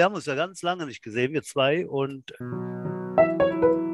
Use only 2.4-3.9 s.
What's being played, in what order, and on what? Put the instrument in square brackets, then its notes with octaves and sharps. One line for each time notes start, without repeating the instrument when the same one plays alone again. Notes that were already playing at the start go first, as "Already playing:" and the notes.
Already playing: [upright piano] B2
F#3
F#3
[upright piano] E3 [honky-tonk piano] E5
[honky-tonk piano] C#5
[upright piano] E4
[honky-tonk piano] B4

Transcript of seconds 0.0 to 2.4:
haben uns ja ganz lange nicht gesehen, wir zwei. Und